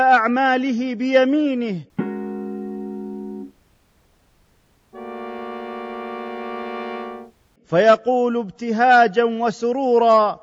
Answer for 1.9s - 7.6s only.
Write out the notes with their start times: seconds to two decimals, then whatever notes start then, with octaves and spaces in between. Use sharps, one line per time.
1.99 G#3 C#4 F#4 A#4
4.95 A3 A#3 F#4 G4 D5